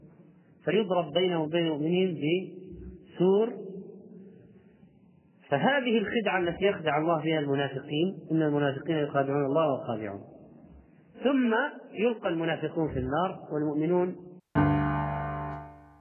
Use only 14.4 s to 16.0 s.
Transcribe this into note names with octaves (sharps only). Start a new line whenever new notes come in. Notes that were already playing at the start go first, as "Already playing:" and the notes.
D2 G2